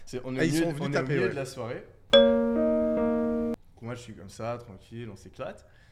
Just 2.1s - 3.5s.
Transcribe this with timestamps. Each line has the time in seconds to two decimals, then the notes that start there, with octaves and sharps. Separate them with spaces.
2.13 A#3 C#5
2.56 D#4
2.97 A#3